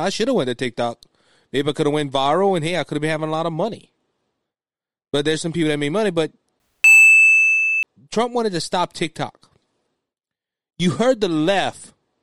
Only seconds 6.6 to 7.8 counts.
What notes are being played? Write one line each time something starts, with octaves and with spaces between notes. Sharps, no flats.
E7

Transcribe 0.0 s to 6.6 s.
I should have went to TikTok. Maybe I could have went viral, and hey, I could have been having a lot of money. But there's some people that made money. But